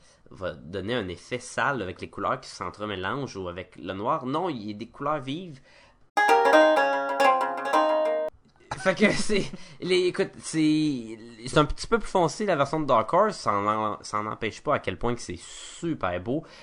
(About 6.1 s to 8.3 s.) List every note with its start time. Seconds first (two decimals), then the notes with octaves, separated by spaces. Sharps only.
6.17 G#4
6.28 C#3 G4 A#4
6.45 C#3 C#4
6.53 C4 D#4
6.61 G#3
6.76 C#3 C#4
6.93 C#3
7.09 C#3
7.20 C#4
7.24 F3 C4
7.41 C#3
7.57 C#3
7.65 C#4
7.73 C#3 C4 D#4
7.89 C#3
8.05 A#3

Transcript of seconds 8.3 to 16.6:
Fait que c'est, les, écoute, c'est, c'est un petit peu plus foncé la version de Dark Horse, ça en, ça en empêche pas à quel point que c'est super beau.